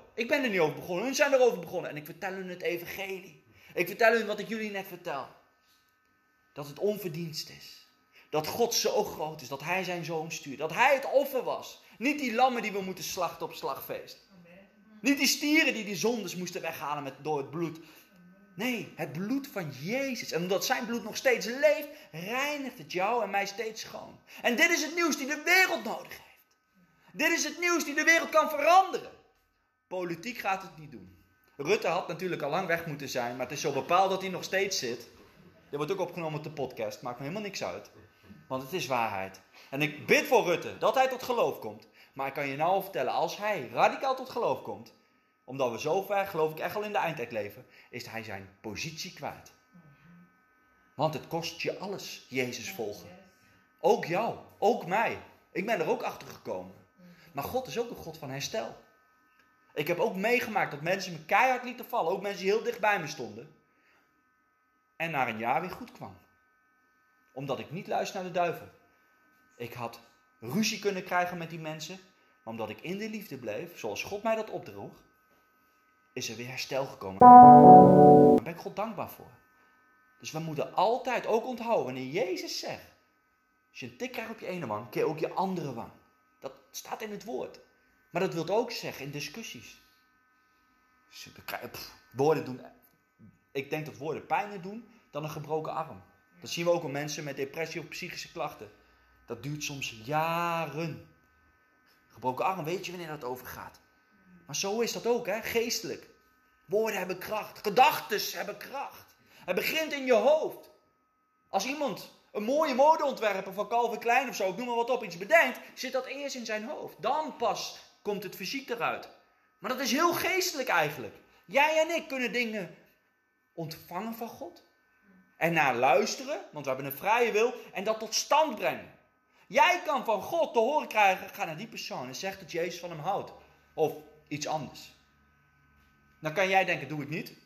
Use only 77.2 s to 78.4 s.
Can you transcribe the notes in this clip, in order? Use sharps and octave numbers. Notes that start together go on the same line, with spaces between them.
B3
D3
F#3
D3
B3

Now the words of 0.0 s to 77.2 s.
Ik ben er niet over begonnen. Hun zijn erover begonnen. En ik vertel hun het evangelie. Ik vertel hun wat ik jullie net vertel. Dat het onverdienst is. Dat God zo groot is. Dat Hij zijn zoon stuurt. Dat Hij het offer was. Niet die lammen die we moeten slachten op slagfeest. Niet die stieren die die zondes moesten weghalen met, door het bloed Nee, het bloed van Jezus. En omdat zijn bloed nog steeds leeft, reinigt het jou en mij steeds schoon. En dit is het nieuws die de wereld nodig heeft. Dit is het nieuws die de wereld kan veranderen. Politiek gaat het niet doen. Rutte had natuurlijk al lang weg moeten zijn, maar het is zo bepaald dat hij nog steeds zit. Dit wordt ook opgenomen op de podcast, maakt me helemaal niks uit. Want het is waarheid. En ik bid voor Rutte dat hij tot geloof komt. Maar ik kan je nou vertellen, als hij radicaal tot geloof komt, omdat we zo ver, geloof ik, echt al in de eindtijd leven, is hij zijn positie kwijt. Want het kost je alles, Jezus volgen. Ook jou, ook mij. Ik ben er ook achter gekomen. Maar God is ook een God van herstel. Ik heb ook meegemaakt dat mensen me keihard lieten vallen. Ook mensen die heel dicht bij me stonden. En na een jaar weer goed kwam. Omdat ik niet luister naar de duivel. Ik had ruzie kunnen krijgen met die mensen. Maar omdat ik in de liefde bleef, zoals God mij dat opdroeg, is er weer herstel gekomen.